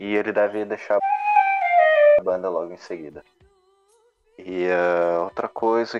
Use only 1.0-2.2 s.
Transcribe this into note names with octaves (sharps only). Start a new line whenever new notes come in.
G5
G#5
G5
F5
D#5
D5